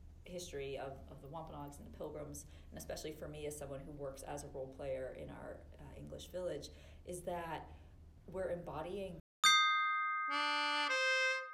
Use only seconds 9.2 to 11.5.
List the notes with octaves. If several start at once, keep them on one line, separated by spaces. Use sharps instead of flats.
D#6 G6 C7
D4
C5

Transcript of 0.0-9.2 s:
history of, of the Wampanoags and the Pilgrims, and especially for me as someone who works as a role player in our uh, English village, is that we're embodying